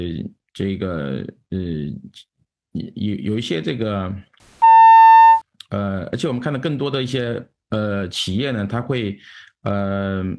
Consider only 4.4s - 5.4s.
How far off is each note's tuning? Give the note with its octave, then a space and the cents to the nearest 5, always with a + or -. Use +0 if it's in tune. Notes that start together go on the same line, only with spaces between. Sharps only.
A5 +40